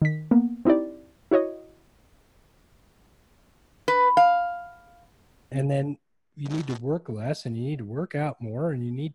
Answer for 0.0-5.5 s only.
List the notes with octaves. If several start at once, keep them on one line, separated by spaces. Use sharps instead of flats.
D#3 B6
A#3 B3
C4 D#4 E4 G4 D5
E4 F#4 C#5 D#5
B4
F5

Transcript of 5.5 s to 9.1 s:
And then you need to work less and you need to work out more and you need